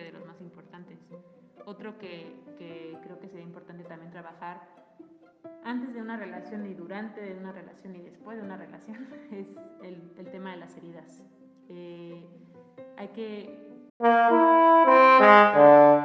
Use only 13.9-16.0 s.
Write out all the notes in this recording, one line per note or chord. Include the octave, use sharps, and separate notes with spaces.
A#3
E4
C4
G#3
D3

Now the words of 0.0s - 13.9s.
de los más importantes. Otro que, que creo que sería importante también trabajar antes de una relación y durante de una relación y después de una relación es el, el tema de las heridas. Eh, hay, que,